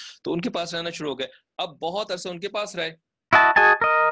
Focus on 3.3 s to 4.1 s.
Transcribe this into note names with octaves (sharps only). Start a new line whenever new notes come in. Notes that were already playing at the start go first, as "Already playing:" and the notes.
E4 F#4 D#5 A5
F#4 G#4 D#5 G#5 A5
A#4 D#5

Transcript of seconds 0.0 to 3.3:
تو ان کے پاس رہنا شروع ہو گئے اب بہت عرصے ان کے پاس رہے،